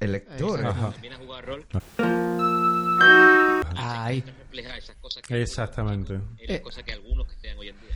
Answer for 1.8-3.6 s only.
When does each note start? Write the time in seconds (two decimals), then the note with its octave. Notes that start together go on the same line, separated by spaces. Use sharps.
1.99 F3 A#3
2.39 E6
3.01 D#4 F#4 G6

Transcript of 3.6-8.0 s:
Ahí. reflejada esas cosas que Exactamente. en las Eh. cosas que algunos que sean hoy en día.